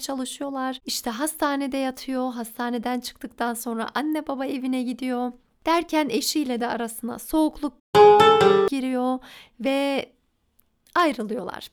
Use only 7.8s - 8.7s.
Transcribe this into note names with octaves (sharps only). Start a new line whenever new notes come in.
G#3
A4
G3